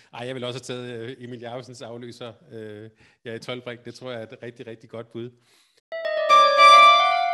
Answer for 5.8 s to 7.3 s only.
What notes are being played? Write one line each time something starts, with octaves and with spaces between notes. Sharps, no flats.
E5
D#5
D5
C#5 D6
D5
E5 D6
F5
F5
F#5
F5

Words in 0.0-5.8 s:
Ej, jeg vil også have taget øh, Emil Jacobsens afløser. Øh, jeg er i 12 Det tror jeg er et rigtig, rigtig godt bud.